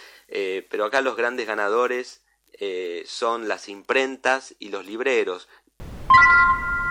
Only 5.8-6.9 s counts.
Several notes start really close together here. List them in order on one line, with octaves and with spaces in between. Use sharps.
C6 B6 F6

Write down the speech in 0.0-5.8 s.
Eh, pero acá los grandes ganadores eh, son las imprentas y los libreros.